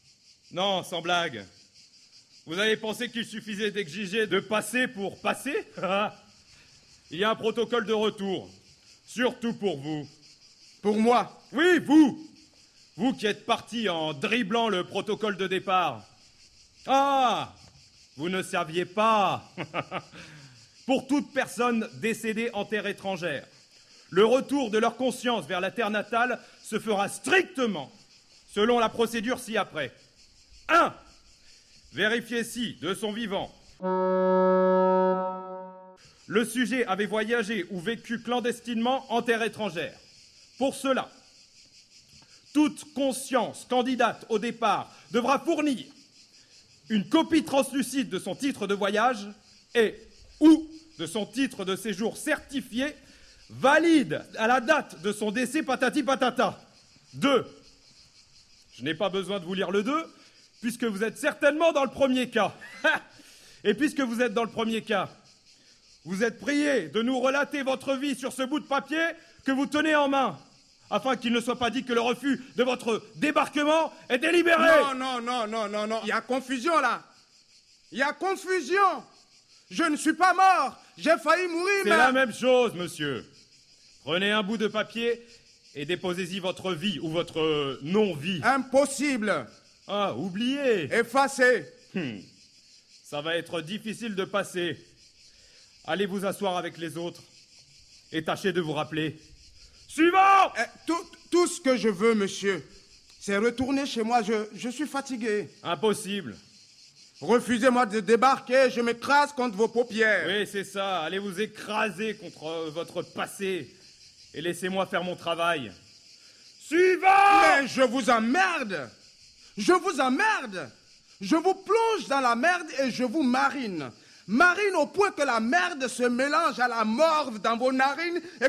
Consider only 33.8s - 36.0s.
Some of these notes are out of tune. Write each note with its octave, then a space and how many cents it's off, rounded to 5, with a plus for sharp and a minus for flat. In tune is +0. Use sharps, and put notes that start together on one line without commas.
F#3 +10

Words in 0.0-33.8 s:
Non, sans blague. Vous avez pensé qu'il suffisait d'exiger de passer pour passer? Il y a un protocole de retour. Surtout pour vous. Pour moi Oui, vous Vous qui êtes parti en dribblant le protocole de départ. Ah Vous ne serviez pas Pour toute personne décédée en terre étrangère, le retour de leur conscience vers la terre natale se fera strictement selon la procédure ci-après. 1. Vérifier si, de son vivant,